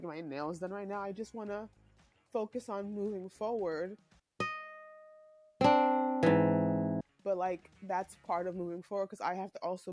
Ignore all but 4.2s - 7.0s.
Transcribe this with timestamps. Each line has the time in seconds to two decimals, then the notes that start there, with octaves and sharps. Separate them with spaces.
4.40 D#5
5.61 C4 D4
6.23 G#2 E3